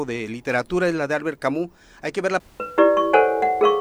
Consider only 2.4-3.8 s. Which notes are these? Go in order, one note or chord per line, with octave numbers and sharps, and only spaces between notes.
B4
E4 G4 B4 D5
C#6
A4 A#4 C5 C#5 F#5 G#5
F#5
G#4 A#4 F5 C#6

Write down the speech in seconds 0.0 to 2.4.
de literatura es la de Albert Camus, hay que ver la